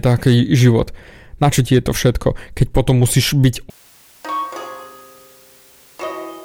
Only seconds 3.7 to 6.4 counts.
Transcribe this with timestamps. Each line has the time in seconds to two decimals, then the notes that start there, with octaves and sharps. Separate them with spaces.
4.24 D#4 C#6
4.52 C3 G#4
5.99 E3 F#4 D#5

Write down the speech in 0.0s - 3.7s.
taký život? Na čo ti je to všetko, keď potom musíš byť